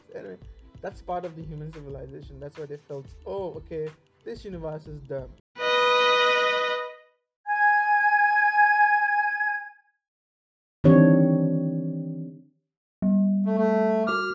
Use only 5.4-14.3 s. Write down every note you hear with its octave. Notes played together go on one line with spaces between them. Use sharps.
B4 D#5
G#5 G#6
D#3 E3 C4 D4 G4 C#5
G3
A3
A3
F#4 D6 F6